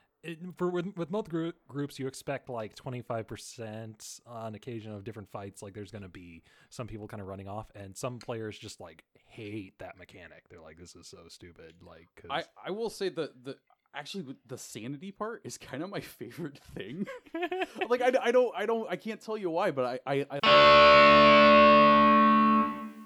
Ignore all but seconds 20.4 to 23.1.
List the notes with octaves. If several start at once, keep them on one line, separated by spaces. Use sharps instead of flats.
A3 D4